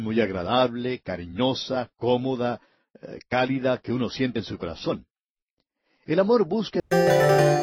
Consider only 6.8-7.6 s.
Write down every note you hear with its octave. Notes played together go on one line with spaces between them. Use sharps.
F3 G4
D3 B4
D3 A4
G4
D3 F4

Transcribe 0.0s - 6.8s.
muy agradable, cariñosa, cómoda, eh, cálida que uno siente en su corazón. El amor busca